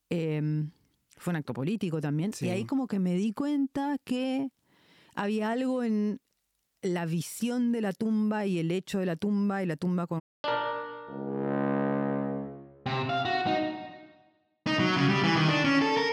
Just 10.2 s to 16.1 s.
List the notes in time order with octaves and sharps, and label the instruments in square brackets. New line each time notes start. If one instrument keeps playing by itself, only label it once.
[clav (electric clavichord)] D4 A#4
[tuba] C#2
[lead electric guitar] C3
F5
F#4
D#4
D#4
F#3
C#3
G3
E3
D#3
D4
C#4
A4
A#4